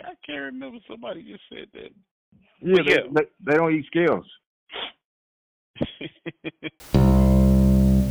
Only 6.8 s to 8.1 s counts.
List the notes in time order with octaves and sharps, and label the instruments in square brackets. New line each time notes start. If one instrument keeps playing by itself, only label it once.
[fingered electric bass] C2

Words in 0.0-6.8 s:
I can't remember. Somebody just said that. Yeah, they, yeah. They, they don't eat scales.